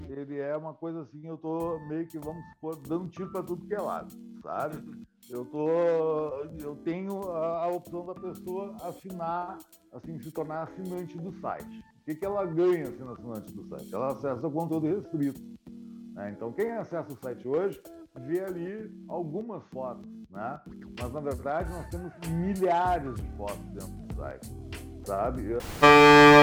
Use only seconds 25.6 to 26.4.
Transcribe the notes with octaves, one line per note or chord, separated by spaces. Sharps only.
D3